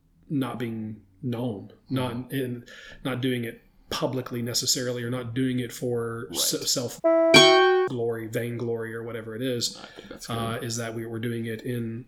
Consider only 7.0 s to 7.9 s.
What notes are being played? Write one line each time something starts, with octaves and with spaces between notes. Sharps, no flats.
E4
F#4 G5 C#6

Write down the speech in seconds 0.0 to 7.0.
not being known, not in not doing it publicly necessarily, or not doing it for Right. self